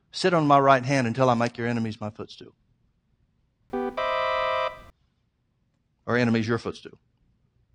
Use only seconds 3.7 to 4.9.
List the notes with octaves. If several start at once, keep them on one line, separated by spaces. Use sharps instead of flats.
B3 G4
C5 D#5 E5 B5 D6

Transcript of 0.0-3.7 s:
Sit on my right hand until I make your enemies my footstool.